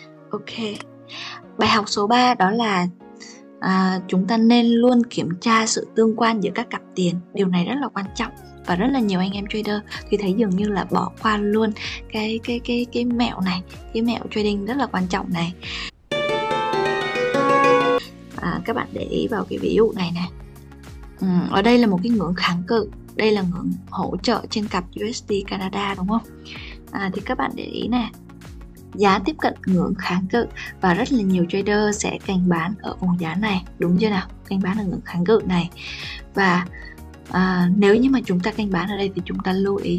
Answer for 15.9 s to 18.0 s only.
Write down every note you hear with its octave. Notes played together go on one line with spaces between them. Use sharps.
D5
A4
C5
G4
D#5
F#5
B4
C#4
C#5
B4
F5